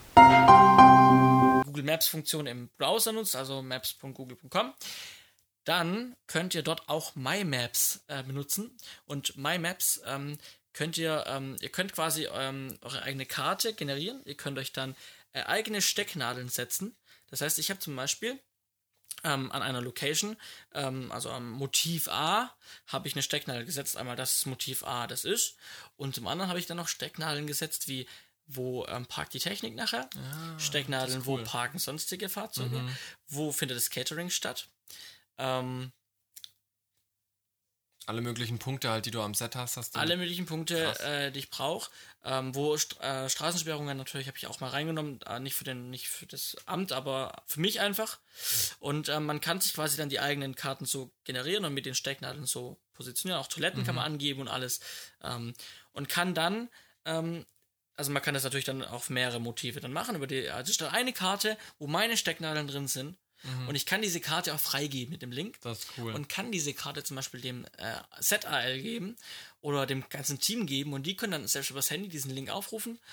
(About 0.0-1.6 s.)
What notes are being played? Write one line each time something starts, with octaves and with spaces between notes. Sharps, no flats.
C3 F5 A#5
G3 G5 C6
C3 G5 C6
C3
C3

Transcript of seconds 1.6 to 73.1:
Google Maps Funktion im Browser nutzt, also maps.google.com, dann könnt ihr dort auch My Maps äh, benutzen. Und My Maps ähm, könnt ihr, ähm, ihr könnt quasi ähm, eure eigene Karte generieren. Ihr könnt euch dann äh, eigene Stecknadeln setzen. Das heißt, ich habe zum Beispiel ähm, an einer Location, ähm, also am Motiv A, habe ich eine Stecknadel gesetzt. Einmal das Motiv A, das ist. Und zum anderen habe ich dann noch Stecknadeln gesetzt, wie wo ähm, parkt die Technik nachher, Stecknadeln, wo parken sonstige Fahrzeuge, wo findet das Catering statt. Ähm, Alle möglichen Punkte halt, die du am Set hast, hast du. Alle möglichen Punkte, äh, die ich brauche. Ähm, wo St äh, Straßensperrungen natürlich habe ich auch mal reingenommen, äh, nicht für den, nicht für das Amt, aber für mich einfach. Und ähm, man kann sich quasi dann die eigenen Karten so generieren und mit den Stecknadeln so positionieren. Auch Toiletten kann man angeben und alles. Ähm, und kann dann ähm, also man kann das natürlich dann auf mehrere Motive dann machen. Über die, also statt eine Karte, wo meine Stecknadeln drin sind. Und ich kann diese Karte auch freigeben mit dem Link. Das ist cool. Und kann diese Karte zum Beispiel dem äh, ZAL geben oder dem ganzen Team geben und die können dann selbst übers Handy diesen Link aufrufen